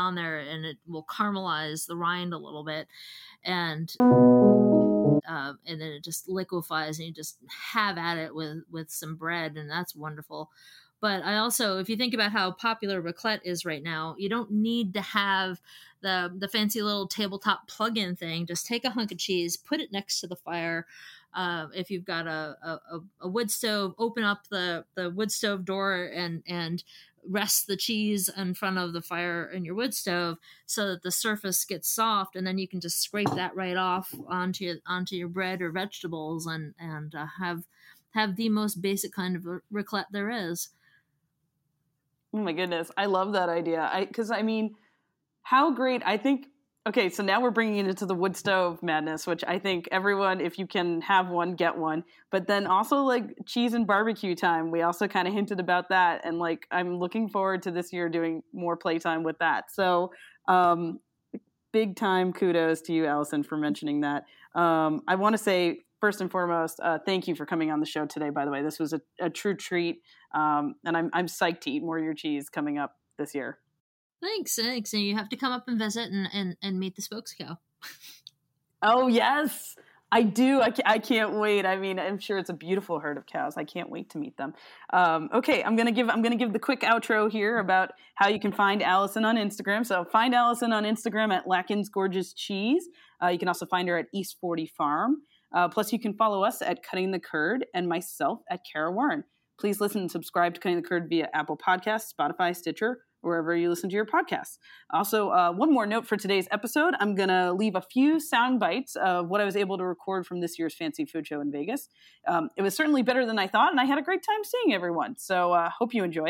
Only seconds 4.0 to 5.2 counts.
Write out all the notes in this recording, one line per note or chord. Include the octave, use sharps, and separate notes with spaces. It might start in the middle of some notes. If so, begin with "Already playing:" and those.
Already playing: B3
B2
G#3
D#4
D3